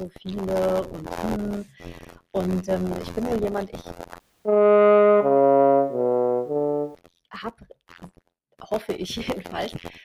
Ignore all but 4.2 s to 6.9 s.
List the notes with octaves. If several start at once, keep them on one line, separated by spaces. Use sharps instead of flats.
G#3
C#3
B2
D3